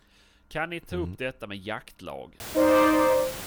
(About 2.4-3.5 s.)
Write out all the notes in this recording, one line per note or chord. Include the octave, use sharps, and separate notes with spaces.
D#4 C5 D5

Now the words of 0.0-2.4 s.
Kan ni ta Mm. upp detta med jaktlag?